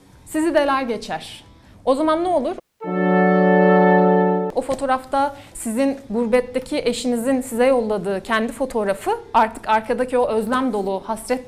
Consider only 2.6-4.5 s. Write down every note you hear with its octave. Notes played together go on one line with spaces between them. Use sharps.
F#3 D4 A4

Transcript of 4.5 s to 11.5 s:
O fotoğrafta sizin gurbetteki eşinizin size yolladığı kendi fotoğrafı artık arkadaki o özlem dolu, hasret